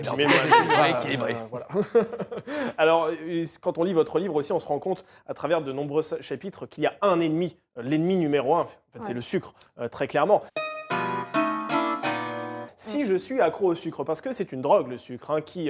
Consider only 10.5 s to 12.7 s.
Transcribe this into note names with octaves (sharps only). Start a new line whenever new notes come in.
D#5
B2 F3 G3 G#3 B3
A3 C#4 D#4
A#3 C#4 D4 E4
A#2 B3 C#4 D#4 D5 G5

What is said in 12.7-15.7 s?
Si je suis accro au sucre, parce que c'est une drogue, le sucre, hein, qui,